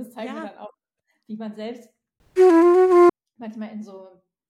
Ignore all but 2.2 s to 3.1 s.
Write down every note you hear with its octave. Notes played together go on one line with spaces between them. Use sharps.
F#4
E4
F4
F#4
F#4
F4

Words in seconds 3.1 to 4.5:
manchmal in so